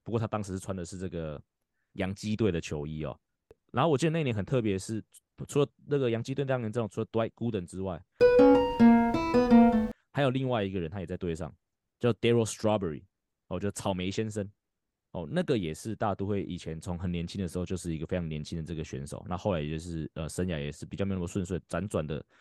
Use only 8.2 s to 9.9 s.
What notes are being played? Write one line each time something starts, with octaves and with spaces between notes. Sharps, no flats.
B4
C#4
A#5
A#3
E4
B3
A#3
A3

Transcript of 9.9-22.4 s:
还有另外一个人他也在队上，叫 Darryl Strawberry，哦，就草莓先生。哦，那个也是大都会以前从很年轻的时候就是一个非常年轻的这个选手，那后来也就是呃生涯也是比较没那么顺遂，辗转的